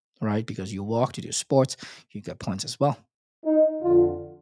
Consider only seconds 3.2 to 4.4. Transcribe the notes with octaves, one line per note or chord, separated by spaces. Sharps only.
D#4
F2 D3 F4